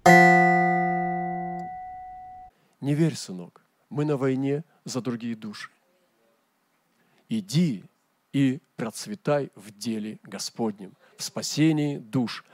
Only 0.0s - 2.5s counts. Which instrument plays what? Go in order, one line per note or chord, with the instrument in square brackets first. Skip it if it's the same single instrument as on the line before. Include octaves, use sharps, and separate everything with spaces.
[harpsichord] F3 [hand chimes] F#5 B6